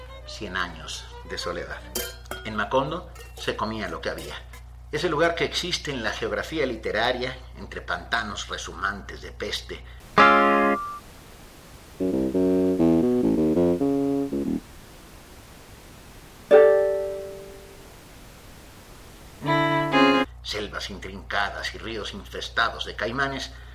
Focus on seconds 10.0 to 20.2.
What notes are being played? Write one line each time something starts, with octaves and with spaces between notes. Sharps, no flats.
G#3 C#4 F4 D6 E6 F6
F#2
C2
F#2
E2
B2
A1
D#2
F2
C#3
C#2
D#1
G4 A4 D5
D3 E4
C4 C#4 F4 G#4 C5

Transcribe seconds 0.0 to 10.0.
Cien años de soledad. En Macondo se comía lo que había. Ese lugar que existe en la geografía literaria, entre pantanos resumantes de peste,